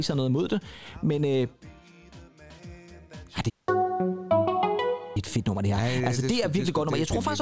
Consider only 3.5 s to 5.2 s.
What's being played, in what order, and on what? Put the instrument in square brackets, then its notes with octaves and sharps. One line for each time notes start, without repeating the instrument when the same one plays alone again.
[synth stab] G#2 F#4
F#3
G#2 E4
F#4
F#3 G#4
B4